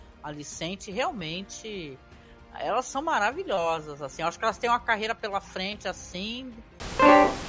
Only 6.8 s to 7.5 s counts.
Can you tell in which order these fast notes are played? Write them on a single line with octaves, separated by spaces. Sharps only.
C5 D4 C#5 G4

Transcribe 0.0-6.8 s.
Alicente, realmente, elas são maravilhosas, assim. Eu acho que elas têm uma carreira pela frente, assim,